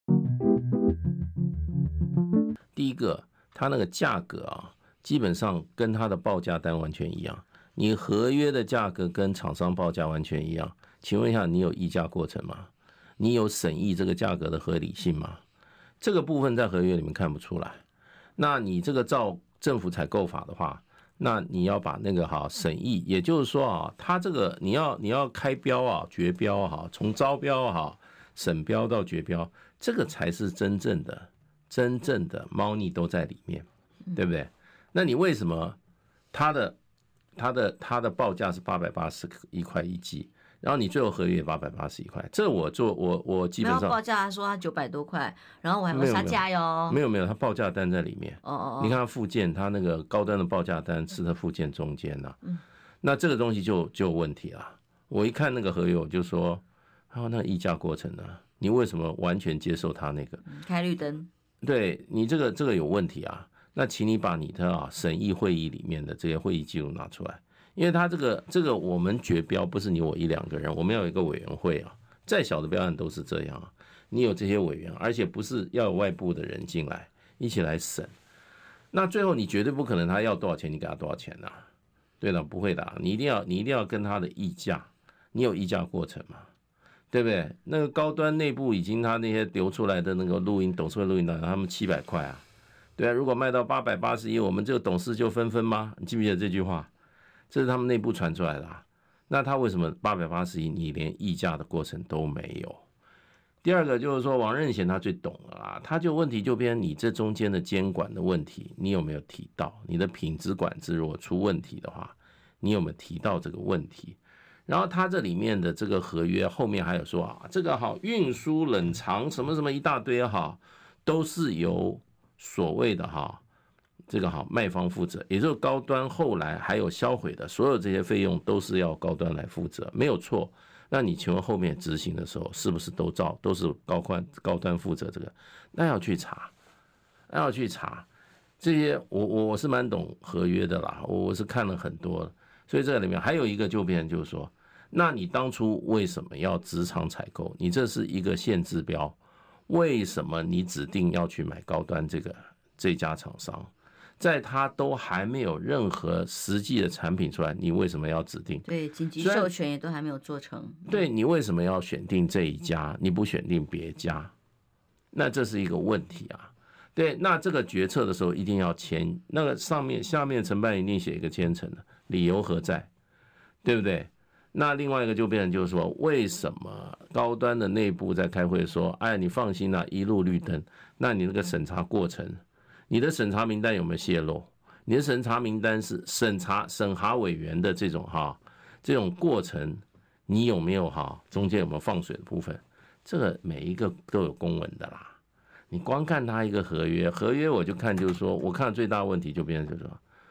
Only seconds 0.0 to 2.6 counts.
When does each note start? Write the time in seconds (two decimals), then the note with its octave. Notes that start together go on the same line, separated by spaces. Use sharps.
0.08 D3 F#3 A#3
0.25 B2
0.40 G#3 B3 E4 G4
0.56 B2
0.72 G#3 B3 E4 G4
0.88 E2
1.05 C#3 F3
1.21 E2
1.36 C#3 F3
1.53 D#2
1.69 C#3 F3
1.85 D#2
2.01 C#3 F3
2.17 F3
2.33 A3 D4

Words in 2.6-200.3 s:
第一个它那个价格啊，基本上跟它的报价单完全一样。你合约的价格跟厂商报价完全一样，请问一下，你有议价过程吗？你有审议这个价格的合理性吗？这个部分在合约里面看不出来。那你这个照政府采购法的话，那你要把那个哈审议，也就是说啊，他这个你要你要开标啊、决标哈，从招标哈、审标到决标，这个才是真正的真正的猫腻都在里面，对不对？那你为什么他的 他的他的报价是八百八十一块一 G？？然后你最后合约八百八十一块，这我做我我基本上报价说他九百多块，然后我还会杀价哟。没有没有，他报价单在里面。哦哦哦，你看他附件，他那个高端的报价单是在附件中间呐。嗯，那这个东西就就有问题了。我一看那个合约，我就说，还有那个议价过程呢？你为什么完全接受他那个开绿灯？对你这个这个有问题啊。那请你把你的啊审议会议里面的这些会议记录拿出来。因为他这个这个我们决标不是你我一两个人，我们要有一个委员会啊，再小的标案都是这样啊。你有这些委员，而且不是要有外部的人进来一起来审，那最后你绝对不可能他要多少钱你给他多少钱呐？对的，不会的，你一定要你一定要跟他的议价，你有议价过程嘛？对不对？那个高端内部已经他那些流出来的那个录音，董事会录音档，他们七百块啊，对啊，如果卖到八百八十一，我们这个董事就分分吗？你记不记得这句话？这是他们内部传出来的，那他为什么八百八十一，你连议价的过程都没有？第二个就是说，王任贤他最懂了啦，他就问题就变你这中间的监管的问题，你有没有提到？你的品质管制如果出问题的话，你有没有提到这个问题？然后他这里面的这个合约后面还有说啊，这个哈运输冷藏什么什么一大堆哈，都是由所谓的哈。这个好，卖方负责，也就是高端后来还有销毁的所有这些费用都是要高端来负责，没有错。那你请问后面执行的时候是不是都照都是高宽高端负责这个？那要去查，那要去查这些。我我是蛮懂合约的啦，我是看了很多，所以这里面还有一个就变就是说，那你当初为什么要职场采购？你这是一个限制标，为什么你指定要去买高端这个这家厂商？在它都还没有任何实际的产品出来，你为什么要指定？对，紧急授权也都还没有做成。对，你为什么要选定这一家？你不选定别家？那这是一个问题啊。对，那这个决策的时候一定要签，那个上面下面承办一定写一个签呈的，理由何在？对不对？那另外一个就变成就是说，为什么高端的内部在开会说，哎，你放心啦，一路绿灯，那你那个审查过程？你的审查名单有没有泄露？你的审查名单是审查审查委员的这种哈，这种过程，你有没有哈？中间有没有放水的部分？这个每一个都有公文的啦。你光看他一个合约，合约我就看就是说，我看最大问题就变成就是说，